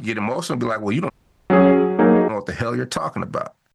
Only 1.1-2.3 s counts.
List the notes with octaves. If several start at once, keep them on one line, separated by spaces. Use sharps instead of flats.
F#3 C#4 G#4
F#3 A#3 D#4 G#4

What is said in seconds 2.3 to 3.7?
know what the hell you're talking about.